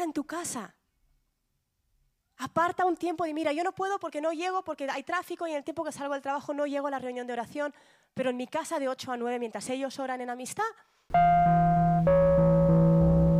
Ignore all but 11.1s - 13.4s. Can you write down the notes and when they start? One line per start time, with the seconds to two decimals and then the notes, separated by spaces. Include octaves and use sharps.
11.14 E3 F5
11.46 E3
11.76 E3
12.07 C2 C#5
12.38 E3
12.69 E3
13.00 C2